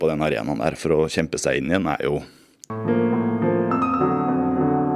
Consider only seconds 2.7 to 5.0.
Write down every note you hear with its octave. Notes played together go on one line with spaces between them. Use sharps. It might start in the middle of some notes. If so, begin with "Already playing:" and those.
Already playing: A2 C#6
F3 A#3
A2
F3 A#3
F2 E6
D#6
E6
D3 F#3
F2
D3 F#3